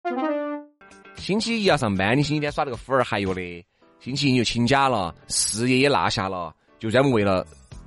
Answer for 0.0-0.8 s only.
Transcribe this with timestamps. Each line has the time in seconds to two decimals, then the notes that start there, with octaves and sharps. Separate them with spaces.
0.05 F4
0.10 B3
0.16 C4
0.21 D#4
0.27 D4